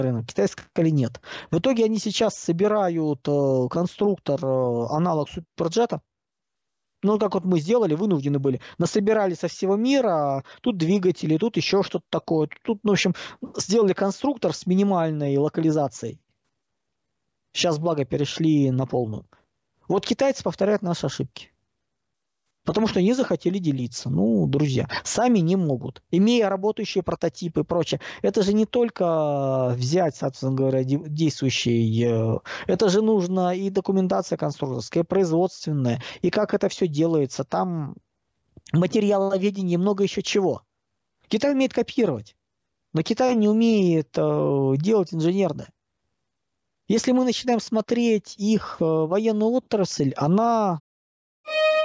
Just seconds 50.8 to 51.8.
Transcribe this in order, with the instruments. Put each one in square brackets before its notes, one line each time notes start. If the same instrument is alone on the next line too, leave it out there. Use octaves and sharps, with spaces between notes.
[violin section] D#5